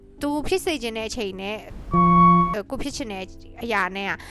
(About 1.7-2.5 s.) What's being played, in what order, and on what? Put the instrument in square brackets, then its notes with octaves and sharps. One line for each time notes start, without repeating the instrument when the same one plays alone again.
[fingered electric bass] F3 [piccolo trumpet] C#6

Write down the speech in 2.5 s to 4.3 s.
ကိုဖြစ်ချင်တဲ့အရာနဲ့